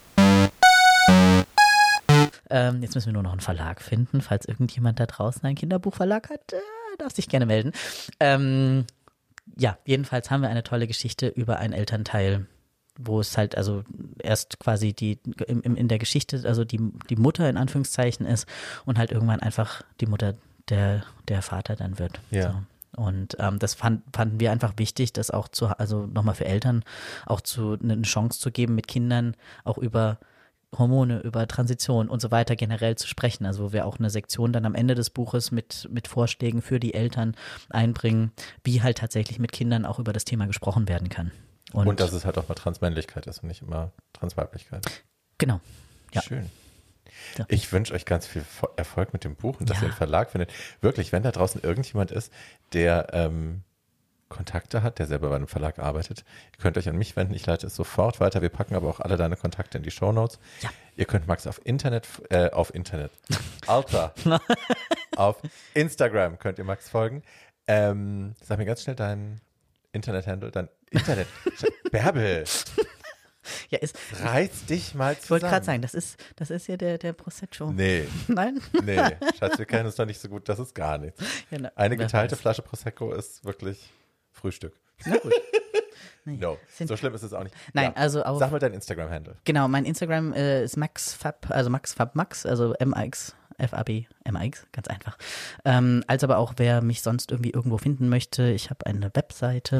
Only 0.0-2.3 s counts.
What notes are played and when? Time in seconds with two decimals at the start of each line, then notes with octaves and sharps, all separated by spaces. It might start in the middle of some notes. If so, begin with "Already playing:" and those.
0.18 G2
0.63 F#5
1.08 F#2
1.58 G#5
2.09 D3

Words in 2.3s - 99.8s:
ähm, jetzt müssen wir nur noch einen Verlag finden, falls irgendjemand da draußen einen Kinderbuchverlag hat, äh, darf sich gerne melden. Ähm, ja, jedenfalls haben wir eine tolle Geschichte über einen Elternteil, wo es halt also erst quasi die im, im, in der Geschichte, also die, die Mutter in Anführungszeichen ist und halt irgendwann einfach die Mutter der, der Vater dann wird. Ja. So. Und ähm, das fand, fanden wir einfach wichtig, das auch zu, also nochmal für Eltern auch zu eine Chance zu geben, mit Kindern auch über Hormone, über Transition und so weiter generell zu sprechen. Also wo wir auch eine Sektion dann am Ende des Buches mit, mit Vorschlägen für die Eltern einbringen, wie halt tatsächlich mit Kindern auch über das Thema gesprochen werden kann. Und, Und, dass es halt auch mal Transmännlichkeit ist und nicht immer Transweiblichkeit. genau. Ja. Schön. Ja. Ich wünsche euch ganz viel Fo- Erfolg mit dem Buch und dass Ja. ihr einen Verlag findet. Wirklich, wenn da draußen irgendjemand ist, der ähm, Kontakte hat, der selber bei einem Verlag arbeitet, ihr könnt euch an mich wenden. Ich leite es sofort weiter. Wir packen aber auch alle deine Kontakte in die Shownotes. Ja. Ihr könnt Max auf Internet, äh, auf Internet, Alter, auf Instagram könnt ihr Max folgen. Ähm, sag mir ganz schnell dein Internet-Handle, dein Internet. Bärbel, Ja, ist, reiß dich mal zusammen. ich wollte gerade sagen, das ist, das ist ja der, der Prosecco. Nee, Nein? nee, Schatz, wir kennen uns doch nicht so gut, das ist gar nichts. Ja, na, Eine geteilte. Flasche Prosecco ist wirklich Frühstück. Na gut. No, Sind- so schlimm ist es auch nicht. Nein, also auf- Sag mal dein Instagram-Handle. Genau, mein Instagram äh, ist maxfab, also maxfabmax, also M-A-X, F-A-B, M-A-X, ganz einfach. Ähm, als aber auch, wer mich sonst irgendwie irgendwo finden möchte, ich habe eine Webseite,